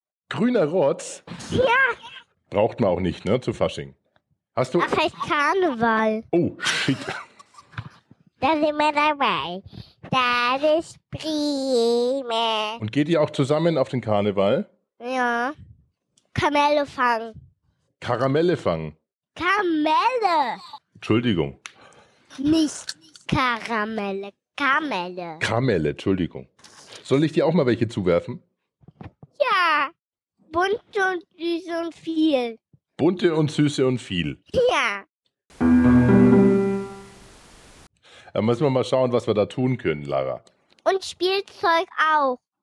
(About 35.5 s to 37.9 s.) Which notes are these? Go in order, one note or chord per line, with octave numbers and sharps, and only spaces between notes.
E2
B2
G3
G3